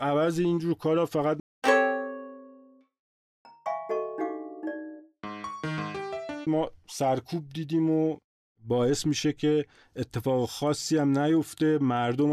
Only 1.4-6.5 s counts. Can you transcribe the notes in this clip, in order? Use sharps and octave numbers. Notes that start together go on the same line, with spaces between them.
C4 G4 A4 C#5
A#5
E5 F5 G#5 B5 C#6
F#4 A4 D#5 A5 C#6
D4 D#4 F#4 G4 F5 D6
D#4 D5
G#2
C#6
D#3
G#2
G4
E5
D4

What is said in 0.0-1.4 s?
عوض اینجور کارا فقط